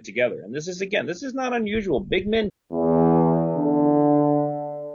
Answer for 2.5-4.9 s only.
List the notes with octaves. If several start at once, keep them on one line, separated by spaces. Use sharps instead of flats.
E2
D3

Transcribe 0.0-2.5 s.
together. And this is again, this is not unusual. Big men